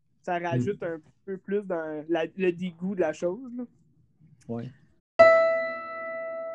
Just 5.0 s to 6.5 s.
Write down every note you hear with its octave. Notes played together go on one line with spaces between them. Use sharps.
E5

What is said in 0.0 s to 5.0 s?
ça rajoute un peu plus dans la- le dégoût de la chose, là. Ouais.